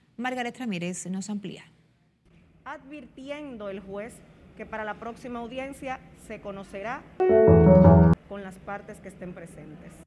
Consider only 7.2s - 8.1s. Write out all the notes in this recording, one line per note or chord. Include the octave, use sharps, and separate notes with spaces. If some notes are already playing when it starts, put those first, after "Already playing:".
Already playing: F#4
A3
E2
F#3
E2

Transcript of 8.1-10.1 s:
con las partes que estén presentes.